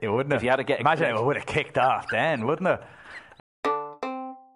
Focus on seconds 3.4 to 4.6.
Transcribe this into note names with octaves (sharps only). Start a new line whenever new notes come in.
D3 D4
C4